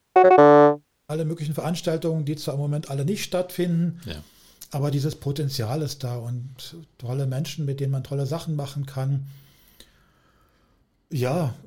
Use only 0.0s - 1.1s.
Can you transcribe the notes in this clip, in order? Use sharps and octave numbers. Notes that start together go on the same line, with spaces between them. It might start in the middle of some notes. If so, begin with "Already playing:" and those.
F#4
F#3
F#4
D3